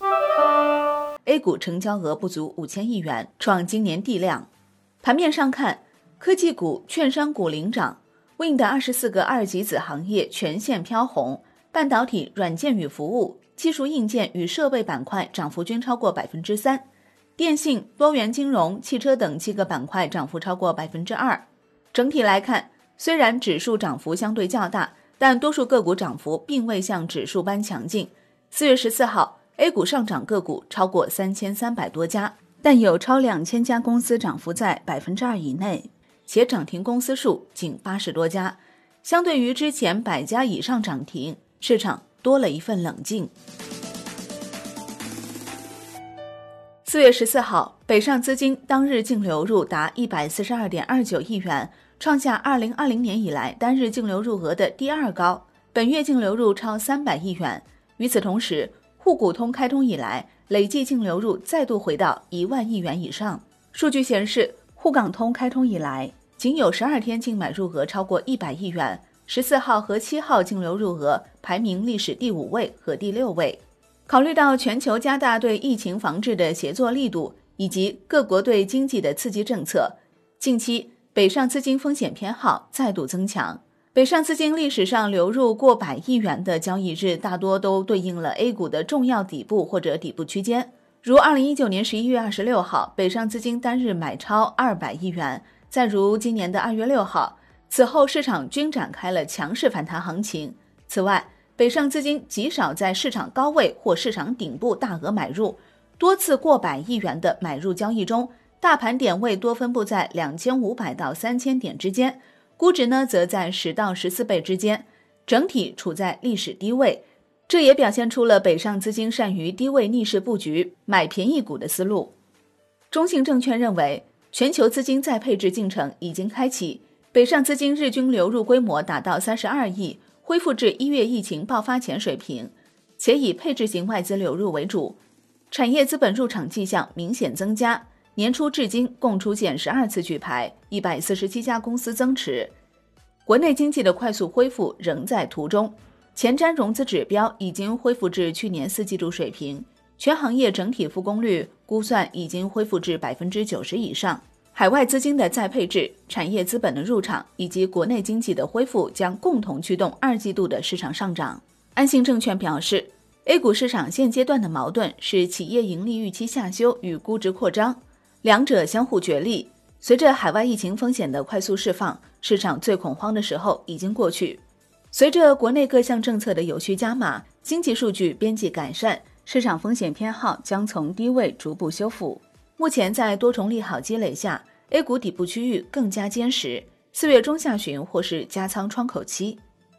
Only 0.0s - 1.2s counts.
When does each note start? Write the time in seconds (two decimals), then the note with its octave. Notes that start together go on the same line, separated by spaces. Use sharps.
0.02 G4
0.11 E5
0.20 D5
0.29 D#5
0.38 D4